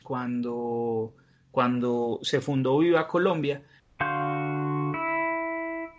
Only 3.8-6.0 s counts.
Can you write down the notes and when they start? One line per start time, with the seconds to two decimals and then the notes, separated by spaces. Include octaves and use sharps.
4.00 D3 F#4 F5 C6 G6
4.94 E4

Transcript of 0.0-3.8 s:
Cuando, cuando se fundó Viva Colombia,